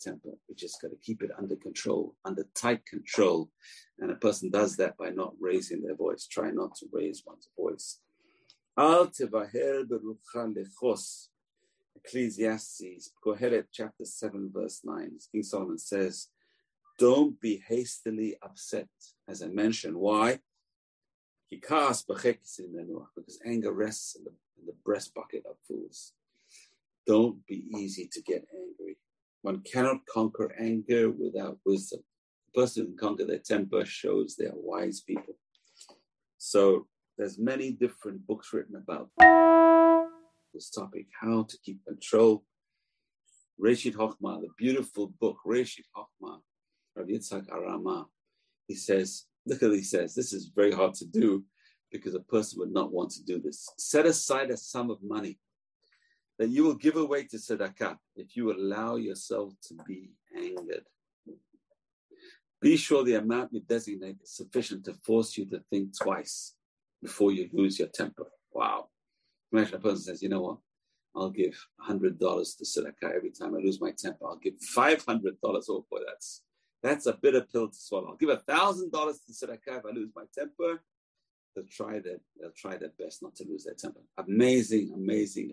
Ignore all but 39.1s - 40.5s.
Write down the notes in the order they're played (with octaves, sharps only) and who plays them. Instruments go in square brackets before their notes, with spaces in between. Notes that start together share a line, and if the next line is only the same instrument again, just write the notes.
[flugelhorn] E4 [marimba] F#5 A#6